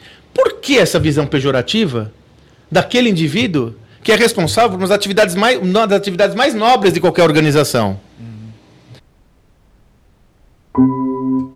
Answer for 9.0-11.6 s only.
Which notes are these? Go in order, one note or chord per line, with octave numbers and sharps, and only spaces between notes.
C3 B5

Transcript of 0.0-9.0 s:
por que essa visão pejorativa daquele indivíduo que é responsável por uma das atividades mais, uma das atividades mais nobres de qualquer organização? Hum.